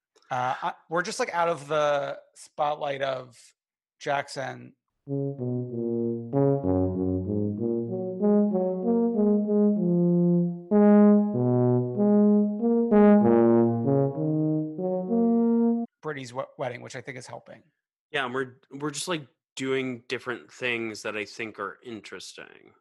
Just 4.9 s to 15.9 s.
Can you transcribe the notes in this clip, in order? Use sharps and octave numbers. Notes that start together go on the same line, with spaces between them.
C#3
B2
A#2
C#3
F#2
F#2
G#2
A#2
F#3
G#3
F#3
A#3
G#3
G#3
F3
G#3
B2
G#3
A#3
G#3
A#2
C#3
D#3
F#3
A#3